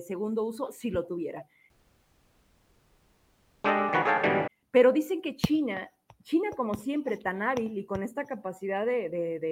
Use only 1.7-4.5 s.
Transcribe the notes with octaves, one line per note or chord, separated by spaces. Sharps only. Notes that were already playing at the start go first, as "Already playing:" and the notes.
G#3 D4 G4 A4 D5 D#5
D#3 F3 F#4 B4
G#4 A4 C#5 F5 G5 A5
G#2 B2 D3 E3 G3